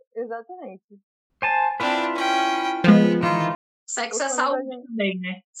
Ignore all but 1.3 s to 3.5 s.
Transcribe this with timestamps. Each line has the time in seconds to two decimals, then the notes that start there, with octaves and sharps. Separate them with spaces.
1.42 C5 G#5 A5
1.80 C4 D4 E4 F4 B4
2.15 C#4 G5
2.84 F3 G#3 B3
3.23 D#3 E3 D#4 F4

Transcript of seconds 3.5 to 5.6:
Sexo é saúde gente... também, né?